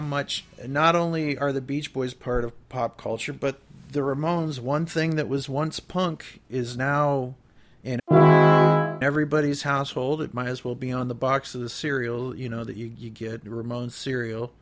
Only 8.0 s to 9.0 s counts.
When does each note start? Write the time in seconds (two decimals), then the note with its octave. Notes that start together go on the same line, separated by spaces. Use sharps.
8.11 D#3 G#3 C4 E4 F#4 F5